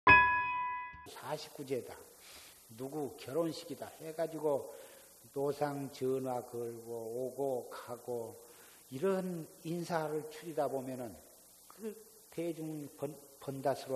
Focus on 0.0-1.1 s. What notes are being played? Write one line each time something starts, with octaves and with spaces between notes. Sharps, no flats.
B5 G#6 D#7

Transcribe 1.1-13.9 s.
49제다, 누구 결혼식이다 해가지고 노상 전화 걸고 오고 가고 이런 인사를 추리다 보면은 그 대중 번, 번다스러